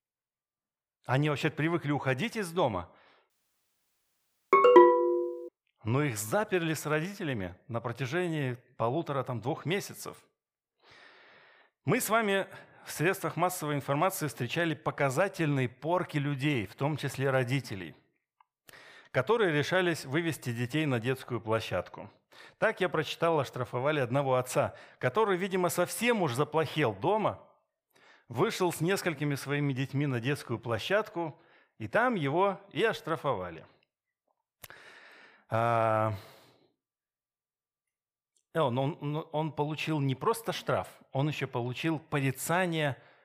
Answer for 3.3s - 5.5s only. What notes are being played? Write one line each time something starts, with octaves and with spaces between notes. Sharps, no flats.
G4
B4
F4